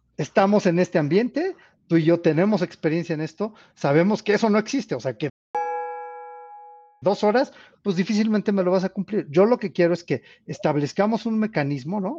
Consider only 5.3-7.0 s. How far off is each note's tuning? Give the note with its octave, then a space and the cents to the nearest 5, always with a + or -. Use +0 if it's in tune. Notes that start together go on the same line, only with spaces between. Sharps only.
B4 -5 G#5 +0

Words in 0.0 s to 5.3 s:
estamos en este ambiente, tú y yo tenemos experiencia en esto, sabemos que eso no existe, o sea, que